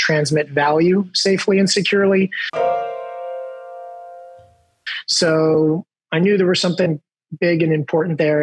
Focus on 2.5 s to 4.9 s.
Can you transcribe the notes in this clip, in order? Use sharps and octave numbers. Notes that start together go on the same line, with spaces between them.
A#4 C5 C#5 E5 F5 D6